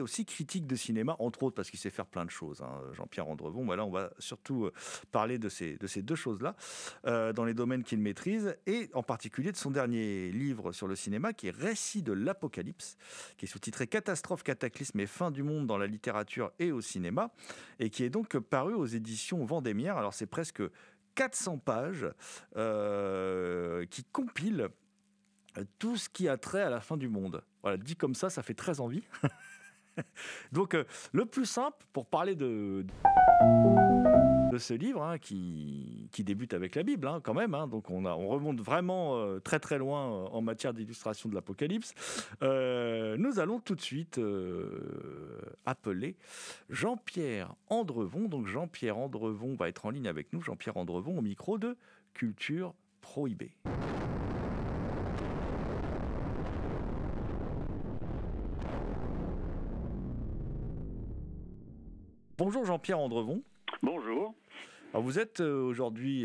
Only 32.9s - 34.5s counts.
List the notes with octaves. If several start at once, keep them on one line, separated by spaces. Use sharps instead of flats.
G5
F#5
F5
A#2 E5
G3
F#5
B3
D#5
C2 E5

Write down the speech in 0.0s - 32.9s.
aussi critique de cinéma, entre autres parce qu'il sait faire plein de choses. hein, Jean-Pierre Andrevon, voilà, on va surtout euh, parler de ces, de ces deux choses-là euh, dans les domaines qu'il maîtrise, et en particulier de son dernier livre sur le cinéma, qui est Récit de l'apocalypse, qui est sous-titré Catastrophe, cataclysme et fin du monde dans la littérature et au cinéma, et qui est donc paru aux éditions Vendémiaire. Alors c'est presque 400 pages euh, qui compilent tout ce qui a trait à la fin du monde. Voilà, dit comme ça, ça fait très envie. Donc, euh, le plus simple pour parler de,